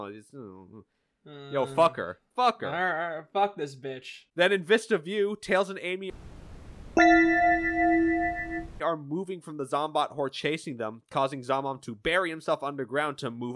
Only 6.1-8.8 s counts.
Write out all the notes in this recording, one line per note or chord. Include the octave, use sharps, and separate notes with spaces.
E4 F5 A6 B6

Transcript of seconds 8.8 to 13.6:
are moving from the Zombot horde chasing them, causing Zomom to bury himself underground to move